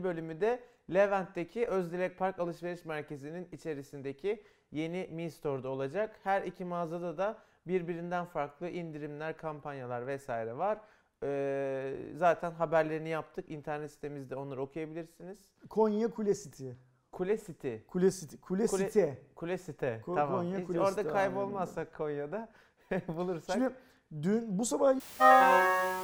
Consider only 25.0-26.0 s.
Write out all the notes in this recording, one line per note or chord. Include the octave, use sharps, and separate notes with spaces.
C4 D#5
C#5
F#3 C5
C#5
F#4
F#3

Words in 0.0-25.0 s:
bölümü de Levent'teki Özdilek Park Alışveriş Merkezi'nin içerisindeki yeni Mi Store'da olacak. Her iki mağazada da birbirinden farklı indirimler, kampanyalar vesaire var. Ee, zaten haberlerini yaptık. İnternet sitemizde onları okuyabilirsiniz. Konya Kule City. Kule City. Kule City. Kule, Kule- City. Kule Site. Ko- tamam. Konya Hiç Kule orada Site kaybolmazsak Konya'da bulursak. Şimdi dün bu sabah